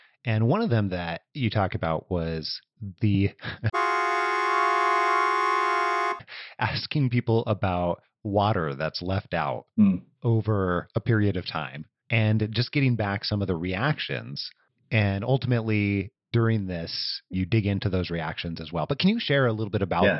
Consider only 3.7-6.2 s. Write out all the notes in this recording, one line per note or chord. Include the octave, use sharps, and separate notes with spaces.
F4 F#4 G#4 F5 C#6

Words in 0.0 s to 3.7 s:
And one of them that you talk about was the